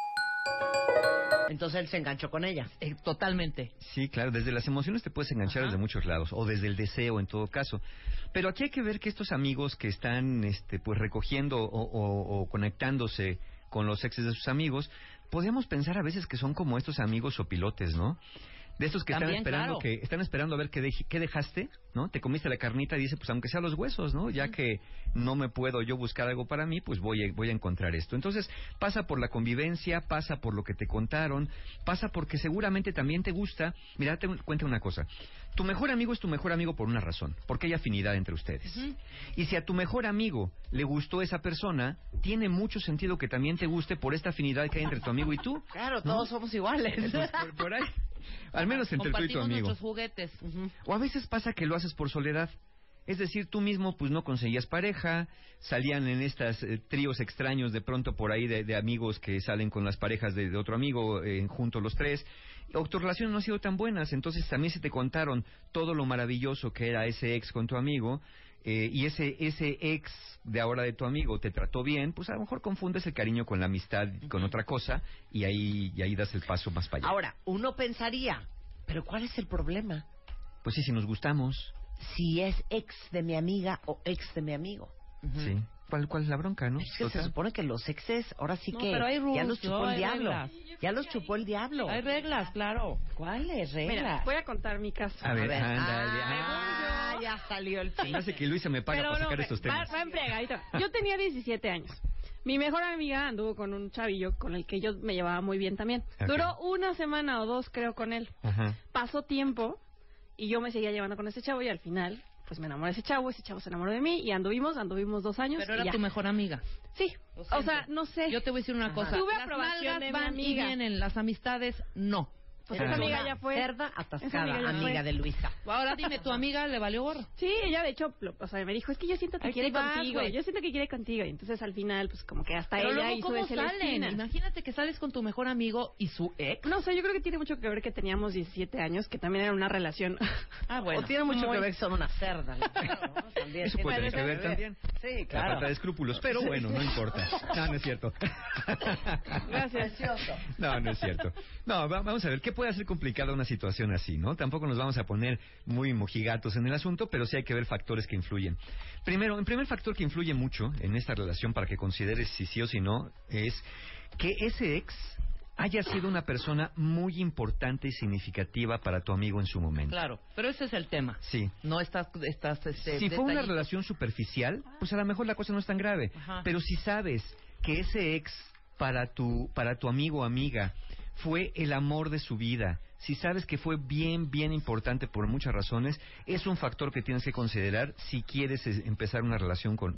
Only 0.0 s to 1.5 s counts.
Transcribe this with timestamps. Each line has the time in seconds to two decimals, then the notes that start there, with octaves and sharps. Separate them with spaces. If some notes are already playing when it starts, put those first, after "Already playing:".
Already playing: G#5
0.17 F#6
0.46 C#5 G#5
0.61 C#5
0.74 C#5 G#5
0.88 B4
0.96 D#5
1.03 C#5 F#6
1.31 D#5 F#6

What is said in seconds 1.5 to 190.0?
Entonces él se enganchó con ella. Eh, totalmente. Sí, claro, desde las emociones te puedes enganchar Ajá. desde muchos lados, o desde el deseo en todo caso. Pero aquí hay que ver que estos amigos que están este, pues recogiendo o, o- o conectándose con los exes de sus amigos, podemos pensar a veces que son como estos amigos o pilotes, ¿no? De estos que También, están esperando claro. que están esperando a ver qué, dej- qué dejaste, ¿no? Te comiste la carnita y dice, pues aunque sea los huesos, ¿no? Ya que no me puedo yo buscar algo para mí, pues voy a, voy a encontrar esto. Entonces, pasa por la convivencia, pasa por lo que te contaron, pasa porque seguramente también te gusta. Mira, te cuento una cosa. Tu mejor amigo es tu mejor amigo por una razón, porque hay afinidad entre ustedes. Y si a tu mejor amigo le gustó esa persona, tiene mucho sentido que también te guste por esta afinidad que hay entre tu amigo y tú. Claro, ¿no? todos somos iguales. Por, por ahí. Al menos entre tú y tu amigo. nuestros juguetes. O a veces pasa que lo haces por soledad. Es decir, tú mismo pues no conseguías pareja, salían en estas eh, tríos extraños de pronto por ahí de, de amigos que salen con las parejas de, de otro amigo eh, juntos los tres. O tu relación no ha sido tan buenas, entonces también se te contaron todo lo maravilloso que era ese ex con tu amigo eh, y ese ese ex de ahora de tu amigo te trató bien, pues a lo mejor confundes el cariño con la amistad con otra cosa y ahí y ahí das el paso más para allá. Ahora, uno pensaría, pero ¿cuál es el problema? pues sí, si nos gustamos, Si es ex de mi amiga o ex de mi amigo. sí. ¿Cuál, ¿Cuál es la bronca, no? Es que se supone que los exes, ahora sí No, que pero hay rules, ya los chupó no, el hay diablo. reglas. Ya los chupó el diablo. Hay reglas, claro. ¿Cuáles reglas? Mira, voy a contar mi caso. A ver, ándale. Ah, Ah, ya salió el fin. Hace que Luisa me paga Pero para no, sacar estos temas. va en friega, ahí te va. Yo tenía 17 años. Mi mejor amiga anduvo con un chavillo con el que yo me llevaba muy bien también. Duró una semana o dos, creo, con él. Ajá. Pasó tiempo y yo me seguía llevando con ese chavo y al final, pues me enamoré de ese chavo, ese chavo se enamoró de mí y anduvimos, anduvimos dos años. Pero y era ya. tu mejor amiga. Sí, o sea, no sé. Yo te voy a decir una Ajá. cosa. Tuve Las aprobación nalgas de mi van y amiga. vienen, las amistades no. Pues esa amiga ya fue. Cerda atascada, amiga de Luisa. Ahora dime, tu amiga le valió gorro. Sí, ella de hecho, lo- o sea, me dijo, es que yo siento que Aquí quiere vas, contigo, yo siento que quiere contigo. Y entonces al final, pues como que hasta Pero ella luego, hizo ¿cómo de salen? Imagínate que sales con tu mejor amigo y su ex. No sé, yo creo que tiene mucho que ver que teníamos 17 años, que también era una relación. Ah, bueno. o tiene mucho muy- que ver que son una cerda. ¿no? ¿no? También Eso puede tener que ver también. Sí, La claro. falta de escrúpulos, pero bueno, no importa. No, no es cierto. Gracias. No, no es cierto. No, va- vamos a ver, ¿qué puede hacer complicada una situación así, no? Tampoco nos vamos a poner muy mojigatos en el asunto, pero sí hay que ver factores que influyen. Primero, el primer factor que influye mucho en esta relación para que consideres si sí o si no es que ese ex haya sido una persona muy importante y significativa para tu amigo en su momento. Claro, pero ese es el tema. Sí. No estás, estás este, Si fue una relación superficial, pues a lo mejor la cosa no es tan grave. Ajá. Pero si sabes que ese ex para tu para tu amigo o amiga fue el amor de su vida, si sabes que fue bien, bien importante por muchas razones, es un factor que tienes que considerar si quieres eh, empezar una relación con,